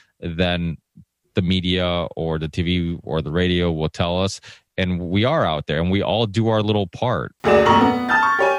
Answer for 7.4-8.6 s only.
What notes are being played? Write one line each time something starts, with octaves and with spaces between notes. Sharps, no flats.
F#1 D2 G#4 D5 E7
F1 A#2 A#5 C#6 F#7
B3
A5 D#6 F6 G6 A6
C#6
G4 C#5 G#5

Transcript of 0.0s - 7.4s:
than the media or the TV or the radio will tell us. And we are out there and we all do our little part.